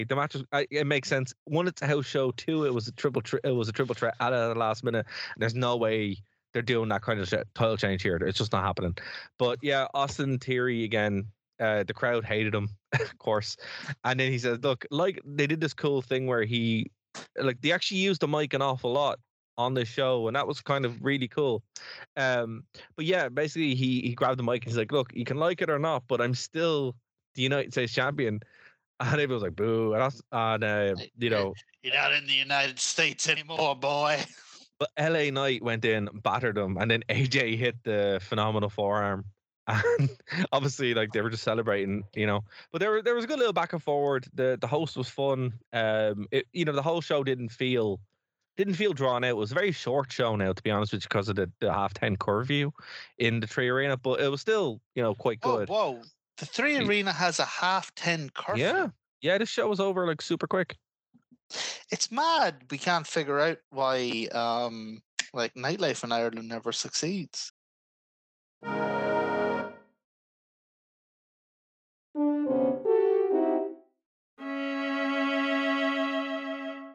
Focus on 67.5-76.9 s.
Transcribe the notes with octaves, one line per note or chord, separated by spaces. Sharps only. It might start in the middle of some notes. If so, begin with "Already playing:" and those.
E2 G#2 C#3 G#3 A#4
D4
D2 C3 B3 C#4 C5
F#4 G4 A4
C4 D#4 E4 F#4 G4
C#4 E5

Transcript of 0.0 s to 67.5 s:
The match was, I, it makes sense. One, it's a house show. Two, it was a triple. Tri- it was a triple threat at the last minute. There's no way they're doing that kind of sh- title change here. It's just not happening. But yeah, Austin Theory again. Uh, the crowd hated him, of course. And then he says, "Look, like they did this cool thing where he, like they actually used the mic an awful lot on the show, and that was kind of really cool." Um, but yeah, basically he he grabbed the mic and he's like, "Look, you can like it or not, but I'm still the United States champion." And everyone was like, "Boo!" And, us, and uh, you know, You're not in the United States anymore, boy. But LA Knight went in, battered him, and then AJ hit the phenomenal forearm. And obviously, like they were just celebrating, you know. But there, were, there was a good little back and forward. The the host was fun. Um, it, you know, the whole show didn't feel didn't feel drawn out. It was a very short show now, to be honest with you, because of the, the half ten curfew in the three arena. But it was still, you know, quite good. whoa. The three arena has a half 10 curfew. yeah, yeah. This show was over like super quick. It's mad. We can't figure out why um like nightlife in Ireland never succeeds.